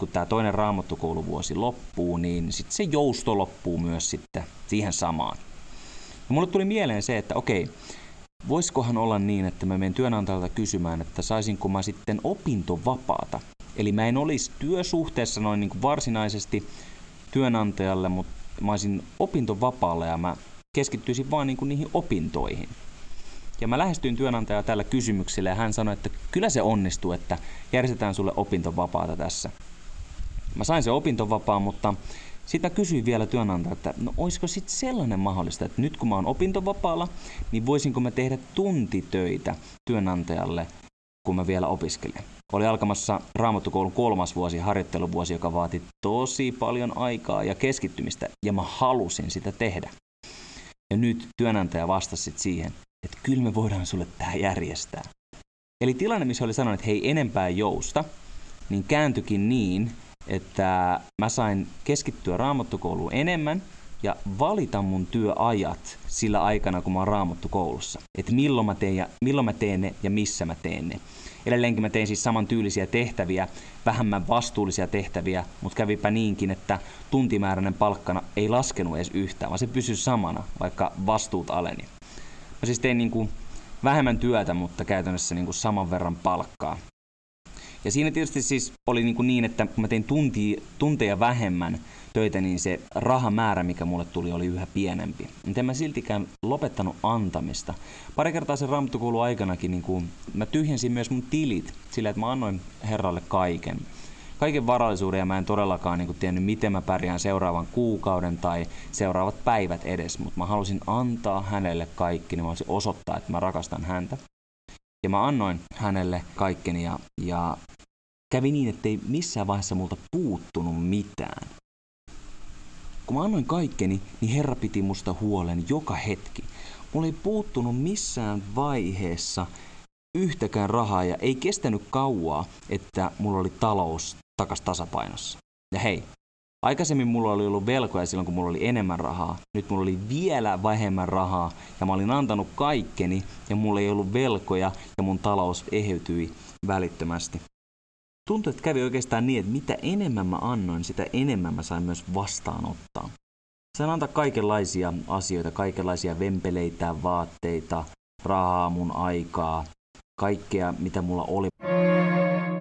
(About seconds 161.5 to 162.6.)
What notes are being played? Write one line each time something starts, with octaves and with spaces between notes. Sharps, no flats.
D#3 F3 D#4 F4 C#5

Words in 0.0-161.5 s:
kun tämä toinen raamattukouluvuosi loppuu, niin sitten se jousto loppuu myös sitten siihen samaan. Ja mulle tuli mieleen se, että okei, voisikohan olla niin, että mä menen työnantajalta kysymään, että saisinko mä sitten opintovapaata. Eli mä en olisi työsuhteessa noin niin kuin varsinaisesti työnantajalle, mutta mä olisin opintovapaalla ja mä keskittyisin vain niin kuin niihin opintoihin. Ja mä lähestyin työnantajaa tällä kysymyksellä ja hän sanoi, että kyllä se onnistuu, että järjestetään sulle opintovapaata tässä. Mä sain se opintovapaa, mutta sitä kysyin vielä työnantaja, että no olisiko sitten sellainen mahdollista, että nyt kun mä oon opintovapaalla, niin voisinko mä tehdä tuntitöitä työnantajalle, kun mä vielä opiskelen. Oli alkamassa raamattukoulun kolmas vuosi, harjoitteluvuosi, joka vaati tosi paljon aikaa ja keskittymistä, ja mä halusin sitä tehdä. Ja nyt työnantaja vastasi siihen, että kyllä me voidaan sulle tämä järjestää. Eli tilanne, missä oli sanonut, että hei enempää jousta, niin kääntyikin niin, että mä sain keskittyä raamattukouluun enemmän ja valita mun työajat sillä aikana, kun mä oon raamattu koulussa. Että milloin mä teen, ja, milloin mä teen ne ja missä mä teen ne. Edelleenkin mä tein siis samantyylisiä tehtäviä, vähemmän vastuullisia tehtäviä, mutta kävipä niinkin, että tuntimääräinen palkkana ei laskenut edes yhtään, vaan se pysyi samana, vaikka vastuut aleni. Mä siis tein niin kuin vähemmän työtä, mutta käytännössä niin kuin saman verran palkkaa. Ja siinä tietysti siis oli niin, kuin niin että kun mä tein tunti, tunteja vähemmän töitä, niin se rahamäärä, mikä mulle tuli, oli yhä pienempi. Mutta en mä siltikään lopettanut antamista. Pari kertaa sen raamattokoulun aikanakin niin kuin, mä tyhjensin myös mun tilit sillä, että mä annoin Herralle kaiken. Kaiken varallisuuden ja mä en todellakaan niin kuin, tiennyt, miten mä pärjään seuraavan kuukauden tai seuraavat päivät edes, mutta mä halusin antaa hänelle kaikki, niin mä halusin osoittaa, että mä rakastan häntä. Ja mä annoin hänelle kaikkeni ja, ja kävi niin, ettei missään vaiheessa multa puuttunut mitään. Kun mä annoin kaikkeni, niin Herra piti musta huolen joka hetki. Mulla ei puuttunut missään vaiheessa yhtäkään rahaa ja ei kestänyt kauaa, että mulla oli talous takas tasapainossa. Ja hei, aikaisemmin mulla oli ollut velkoja silloin, kun mulla oli enemmän rahaa. Nyt mulla oli vielä vähemmän rahaa ja mä olin antanut kaikkeni ja mulla ei ollut velkoja ja mun talous eheytyi välittömästi tuntui, että kävi oikeastaan niin, että mitä enemmän mä annoin, sitä enemmän mä sain myös vastaanottaa. Sain antaa kaikenlaisia asioita, kaikenlaisia vempeleitä, vaatteita, rahaa, mun aikaa, kaikkea mitä mulla oli,